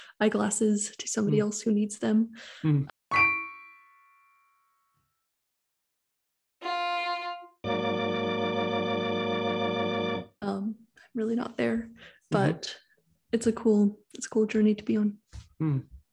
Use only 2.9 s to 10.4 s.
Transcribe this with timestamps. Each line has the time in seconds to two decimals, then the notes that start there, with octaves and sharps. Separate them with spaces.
3.11 C#6 B6 D7
6.63 F4
7.64 G#2 F#3 A#3 D5 D6